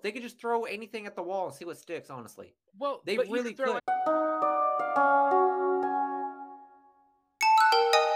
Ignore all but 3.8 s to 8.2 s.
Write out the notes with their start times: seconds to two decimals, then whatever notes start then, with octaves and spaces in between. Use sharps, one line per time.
3.88 F#5
4.06 D#4
4.42 D5
4.79 F5
4.96 C#4
5.31 F#4
5.83 G#5
7.41 A5 C#7
7.58 E6 F#6
7.72 A#4 G5
7.93 D#5 G#5 D#6